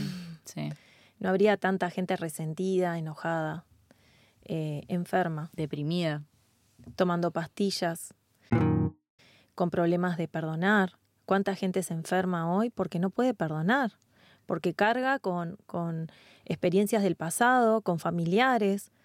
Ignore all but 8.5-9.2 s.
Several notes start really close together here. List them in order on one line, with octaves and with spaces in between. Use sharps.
A#2 E3 F#2 D#3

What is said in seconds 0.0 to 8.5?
Sí. No habría tanta gente resentida, enojada, eh, enferma, Deprimida. Tomando pastillas,